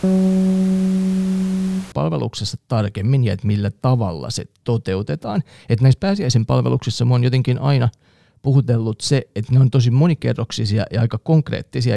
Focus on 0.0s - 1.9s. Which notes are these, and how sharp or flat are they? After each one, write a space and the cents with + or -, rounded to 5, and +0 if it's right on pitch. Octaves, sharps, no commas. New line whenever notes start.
F#3 +30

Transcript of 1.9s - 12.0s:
palveluksessa tarkemmin ja että millä tavalla se toteutetaan. Että näissä pääsiäisen palveluksissa mä oon jotenkin aina puhutellut se, että ne on tosi monikerroksisia ja aika konkreettisia